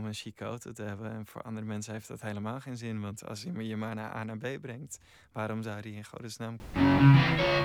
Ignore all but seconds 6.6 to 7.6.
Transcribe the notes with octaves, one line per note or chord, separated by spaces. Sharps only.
F#2 C#3
C#3
E3 C4
F4 C#5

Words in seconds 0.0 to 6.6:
een chique auto te hebben. En voor andere mensen heeft dat helemaal geen zin. Want als je je maar naar A naar B brengt, waarom zou hij in godesnaam